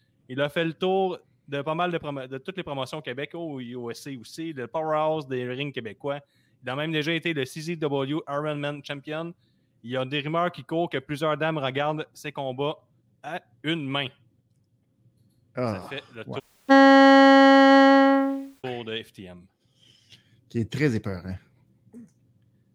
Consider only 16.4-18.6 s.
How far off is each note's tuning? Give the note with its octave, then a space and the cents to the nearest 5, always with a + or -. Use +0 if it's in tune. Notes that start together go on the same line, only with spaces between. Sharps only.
C#4 -30